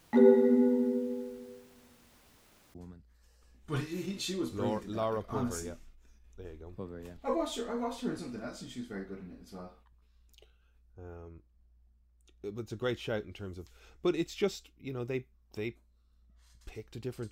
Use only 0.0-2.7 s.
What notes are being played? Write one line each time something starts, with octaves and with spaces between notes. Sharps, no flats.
A#3 B3 G4 B4